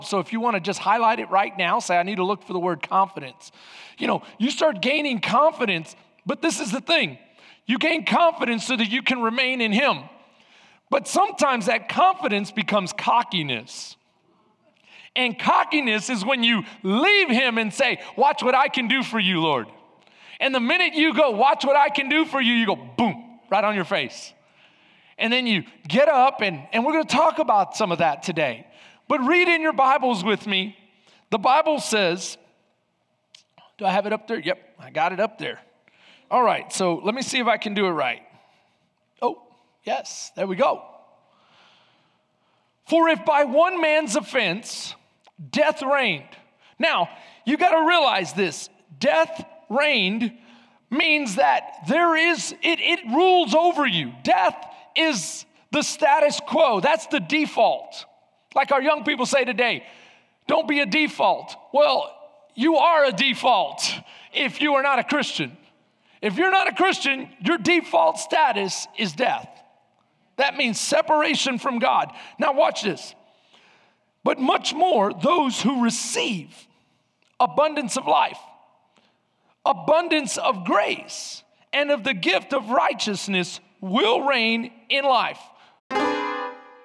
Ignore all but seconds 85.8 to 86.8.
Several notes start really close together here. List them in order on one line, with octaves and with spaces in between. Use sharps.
C4 G#4 D4 B4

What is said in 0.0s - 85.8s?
So if you want to just highlight it right now, say, I need to look for the word confidence. You know, you start gaining confidence, but this is the thing you gain confidence so that you can remain in Him. But sometimes that confidence becomes cockiness. And cockiness is when you leave Him and say, Watch what I can do for you, Lord. And the minute you go, Watch what I can do for you, you go, boom, right on your face. And then you get up, and, and we're going to talk about some of that today. But read in your Bibles with me. The Bible says, Do I have it up there? Yep, I got it up there. All right, so let me see if I can do it right. Oh, yes, there we go. For if by one man's offense death reigned. Now, you got to realize this death reigned means that there is, it, it rules over you. Death is the status quo, that's the default. Like our young people say today, don't be a default. Well, you are a default if you are not a Christian. If you're not a Christian, your default status is death. That means separation from God. Now, watch this. But much more, those who receive abundance of life, abundance of grace, and of the gift of righteousness will reign in life.